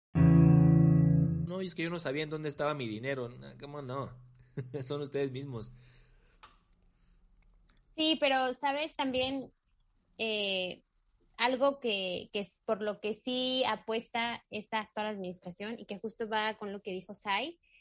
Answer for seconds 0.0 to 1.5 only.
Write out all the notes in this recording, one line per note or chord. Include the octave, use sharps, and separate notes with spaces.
E2 C#3 E3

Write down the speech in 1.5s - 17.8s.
No, es que yo no sabía en dónde estaba mi dinero, ¿cómo no? son ustedes mismos. Sí, pero sabes también eh, algo que, que, es por lo que sí apuesta esta actual administración y que justo va con lo que dijo Sai,